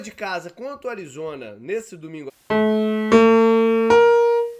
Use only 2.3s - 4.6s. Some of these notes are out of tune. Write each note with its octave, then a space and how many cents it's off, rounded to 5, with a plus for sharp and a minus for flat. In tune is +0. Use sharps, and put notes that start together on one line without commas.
A3 -35
A3 +45
A#4 +15